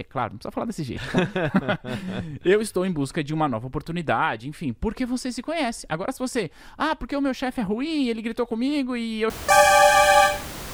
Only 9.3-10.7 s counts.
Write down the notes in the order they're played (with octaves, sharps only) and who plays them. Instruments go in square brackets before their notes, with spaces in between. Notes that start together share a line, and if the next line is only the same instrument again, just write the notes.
[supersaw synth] D5 G5 G#5